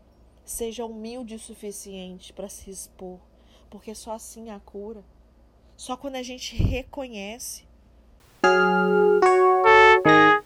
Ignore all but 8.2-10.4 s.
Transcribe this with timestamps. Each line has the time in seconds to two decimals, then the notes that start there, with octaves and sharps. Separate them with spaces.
8.44 F#3 G#4 F6
9.22 F#4 C#5
9.65 A4
10.05 D#3 G#4 A#6